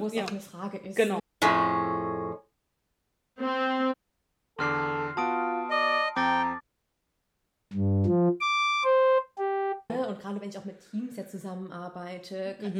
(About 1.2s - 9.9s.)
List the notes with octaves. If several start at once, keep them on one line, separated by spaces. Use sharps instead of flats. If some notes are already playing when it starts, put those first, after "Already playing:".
F2 A2 G#3 C#4
C4
E2 D3 A4 C6 D6 F6 C7
B3 F4 F#4 A5 D#6 D7
D5 D#5
F2 C4 G5 A#5 D6 A6
G2
F3
D6
C5
G4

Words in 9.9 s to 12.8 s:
Ne? Und gerade wenn ich auch mit Teams ja zusammenarbeite, mhm.